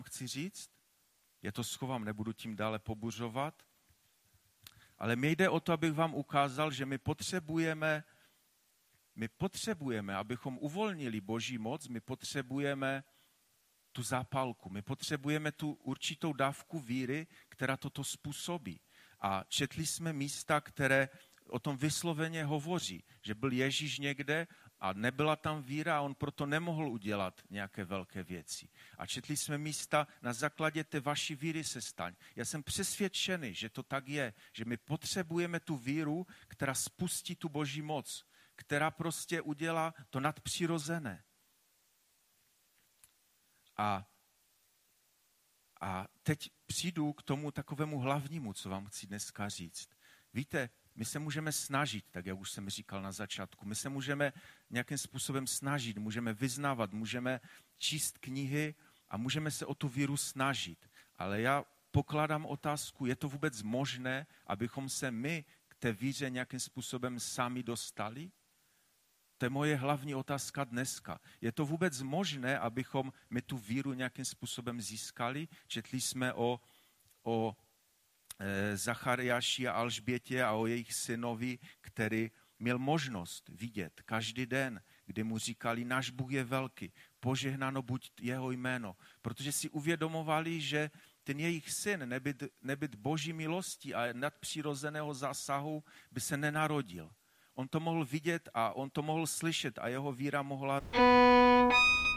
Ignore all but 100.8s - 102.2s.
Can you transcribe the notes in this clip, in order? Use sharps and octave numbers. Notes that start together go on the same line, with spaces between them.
B3
D#6